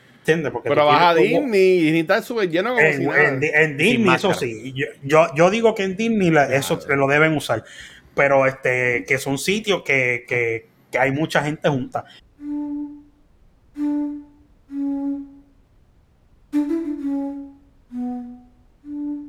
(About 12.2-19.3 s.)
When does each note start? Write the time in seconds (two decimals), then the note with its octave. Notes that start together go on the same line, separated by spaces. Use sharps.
12.39 D4
13.76 D4
14.70 C#4
16.53 D4
16.69 E4
16.84 D4
17.00 C#4
17.91 B3
18.84 D4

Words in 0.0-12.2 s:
¿Entiendes? Porque Pero vas a Disney y Disney está súper lleno como si en, nada. en en Disney, eso sí. Yo, yo, yo digo que en Disney la- eso lo deben usar. Pero este, que son sitios que, que, que hay mucha gente junta.